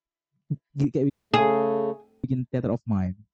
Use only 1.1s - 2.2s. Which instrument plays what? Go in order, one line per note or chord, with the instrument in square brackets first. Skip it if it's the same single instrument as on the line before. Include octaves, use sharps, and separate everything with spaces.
[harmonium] C#3 A3 [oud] G#4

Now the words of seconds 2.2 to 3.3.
bikin theater of mind.